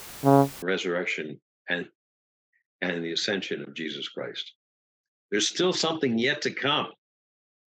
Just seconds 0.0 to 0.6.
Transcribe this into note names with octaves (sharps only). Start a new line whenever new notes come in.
C#3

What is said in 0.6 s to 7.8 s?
resurrection and and the ascension of Jesus Christ. There's still something yet to come.